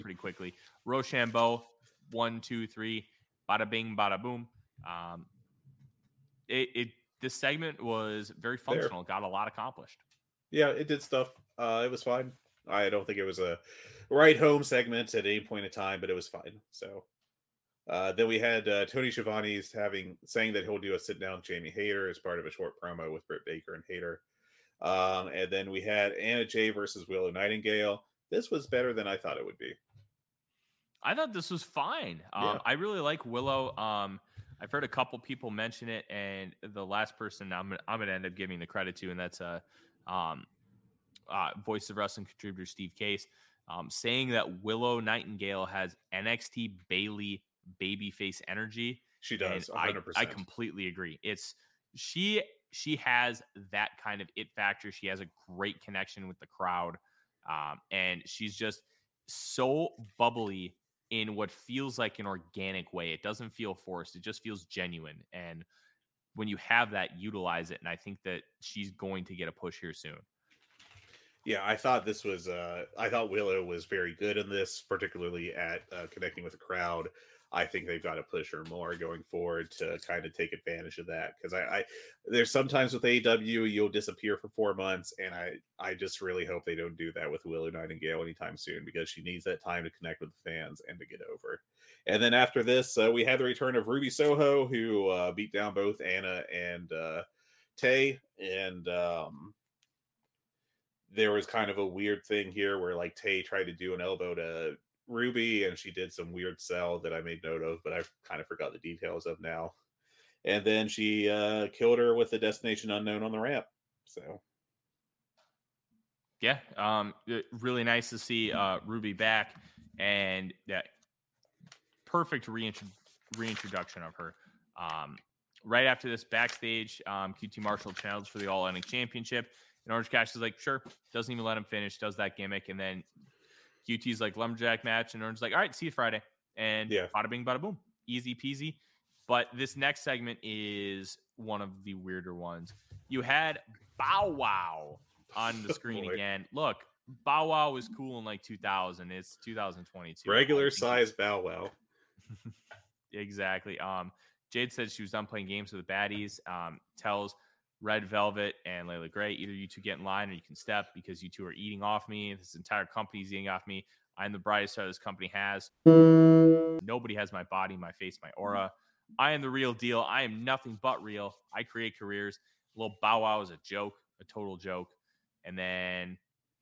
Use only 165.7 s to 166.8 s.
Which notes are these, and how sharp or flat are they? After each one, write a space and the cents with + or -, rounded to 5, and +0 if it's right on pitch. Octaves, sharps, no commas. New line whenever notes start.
E3 -30